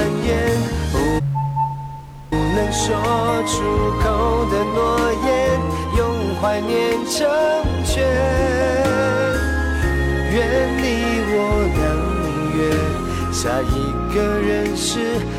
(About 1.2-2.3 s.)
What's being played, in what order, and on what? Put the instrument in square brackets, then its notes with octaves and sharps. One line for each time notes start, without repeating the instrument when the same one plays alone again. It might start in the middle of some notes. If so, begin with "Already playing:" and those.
Already playing: [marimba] C#3
[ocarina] A5
A5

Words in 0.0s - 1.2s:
延，不